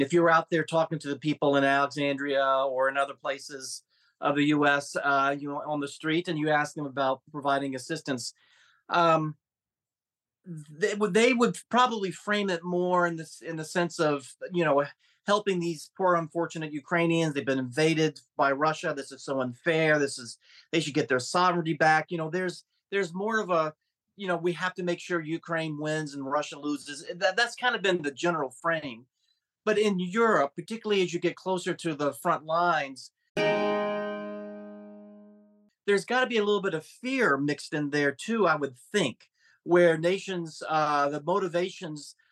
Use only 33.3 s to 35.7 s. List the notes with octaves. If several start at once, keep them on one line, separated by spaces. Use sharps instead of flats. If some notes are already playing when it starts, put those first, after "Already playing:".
G#3 D#4 G5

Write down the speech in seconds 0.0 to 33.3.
If you were out there talking to the people in Alexandria or in other places of the U.S., uh, you know, on the street, and you ask them about providing assistance, um, they would they would probably frame it more in this in the sense of you know helping these poor unfortunate Ukrainians. They've been invaded by Russia. This is so unfair. This is they should get their sovereignty back. You know, there's there's more of a you know we have to make sure Ukraine wins and Russia loses. That that's kind of been the general frame. But in Europe, particularly as you get closer to the front lines,